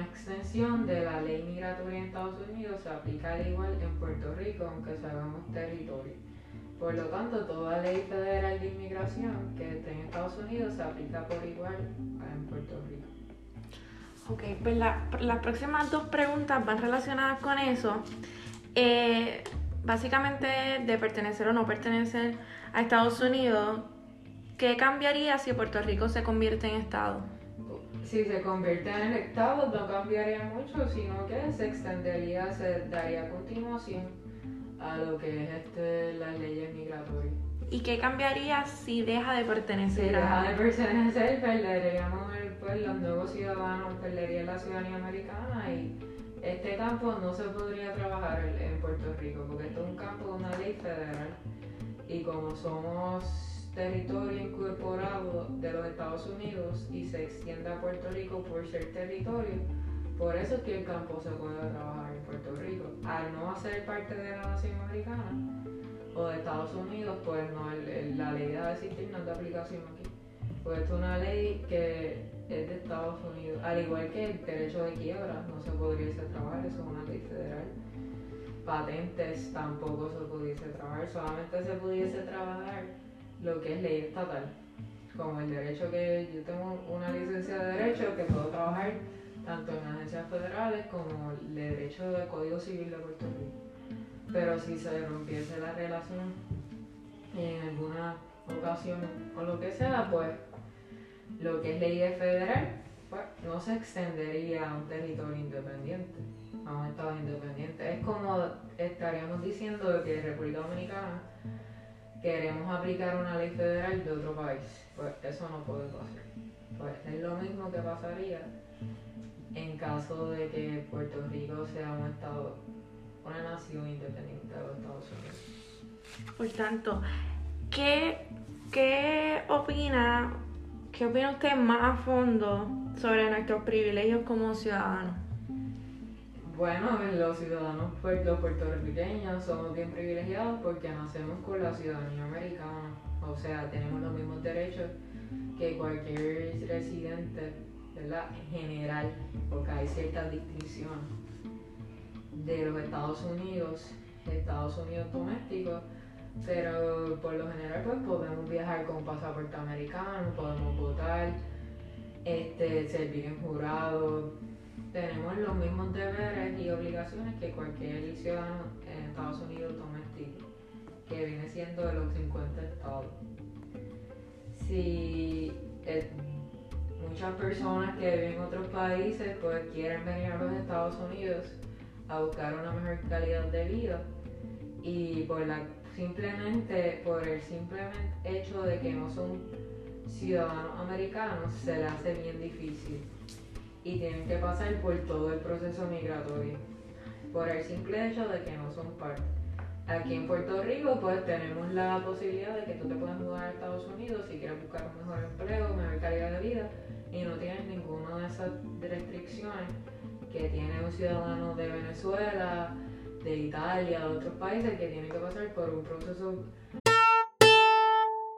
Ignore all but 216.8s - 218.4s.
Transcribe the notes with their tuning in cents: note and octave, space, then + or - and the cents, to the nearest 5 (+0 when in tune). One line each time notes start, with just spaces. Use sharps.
A4 +45
A4 +5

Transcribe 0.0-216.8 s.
extensión de la ley migratoria en Estados Unidos, se aplica al igual en Puerto Rico, aunque sabemos territorio. Por lo tanto, toda ley federal de inmigración que esté en Estados Unidos se aplica por igual en Puerto Rico. Ok, pues las próximas dos preguntas van relacionadas con eso. Eh, básicamente de pertenecer o no pertenecer a Estados Unidos, ¿qué cambiaría si Puerto Rico se convierte en Estado? Si se convierte en Estado no cambiaría mucho, sino que se extendería, se daría continuación a lo que es este, las leyes migratorias. ¿Y qué cambiaría si deja de pertenecer si a... deja de pertenecer, perderíamos pues, los nuevos ciudadanos, perderían la ciudadanía americana y este campo no se podría trabajar en Puerto Rico porque esto es un campo de una ley federal y como somos territorio incorporado de los Estados Unidos y se extiende a Puerto Rico por ser territorio, por eso es que el campo se puede trabajar en Puerto Rico. Al no ser parte de la nación americana o de Estados Unidos, pues no, la ley de existir no es de aplicación aquí. Pues esto es una ley que es de Estados Unidos. Al igual que el derecho de quiebra, no se podría trabajar, eso es una ley federal. Patentes tampoco se pudiese trabajar, solamente se pudiese trabajar lo que es ley estatal. Como el derecho que yo tengo una licencia de derecho que puedo trabajar tanto en agencias federales como el derecho del Código Civil de Puerto Rico. Pero si se rompiese la relación en alguna ocasión o lo que sea, pues lo que es ley federal, pues no se extendería a un territorio independiente, a un estado independiente. Es como estaríamos diciendo que en República Dominicana queremos aplicar una ley federal de otro país. Pues eso no puede pasar. Pues es lo mismo que pasaría en caso de que Puerto Rico sea un estado, una nación independiente de los Estados Unidos. Por tanto, ¿qué, qué opina ¿Qué opina usted más a fondo sobre nuestros privilegios como ciudadanos? Bueno, los ciudadanos los puertorriqueños somos bien privilegiados porque nacemos con la ciudadanía americana. O sea, tenemos los mismos derechos que cualquier residente, ¿verdad? En general, porque hay ciertas distinciones de los Estados Unidos, Estados Unidos domésticos pero por lo general pues podemos viajar con pasaporte americano, podemos votar, este, servir en jurado, tenemos los mismos deberes y obligaciones que cualquier ciudadano en Estados Unidos doméstico, que viene siendo de los 50 estados. Si eh, muchas personas que viven en otros países pues quieren venir a los Estados Unidos a buscar una mejor calidad de vida y por la simplemente por el simple hecho de que no son ciudadanos americanos, se les hace bien difícil y tienen que pasar por todo el proceso migratorio, por el simple hecho de que no son parte. Aquí en Puerto Rico pues tenemos la posibilidad de que tú te puedas mudar a Estados Unidos si quieres buscar un mejor empleo, mejor calidad de vida y no tienes ninguna de esas restricciones que tiene un ciudadano de Venezuela, de Italia, de otros países que tienen que pasar por un proceso